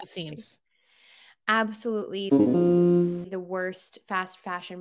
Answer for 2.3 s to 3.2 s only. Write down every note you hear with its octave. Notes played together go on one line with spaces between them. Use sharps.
C#3
G#2
B2
F3